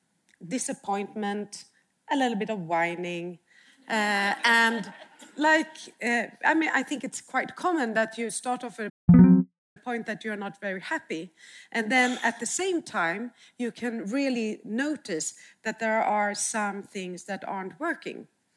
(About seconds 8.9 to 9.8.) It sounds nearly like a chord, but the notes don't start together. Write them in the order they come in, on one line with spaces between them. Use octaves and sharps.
F3 B3 F#3 C4